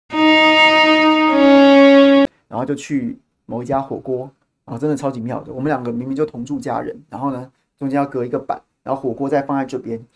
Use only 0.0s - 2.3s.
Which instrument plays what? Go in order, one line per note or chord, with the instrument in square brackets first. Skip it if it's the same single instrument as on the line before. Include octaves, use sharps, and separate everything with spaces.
[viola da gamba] D#4
C#4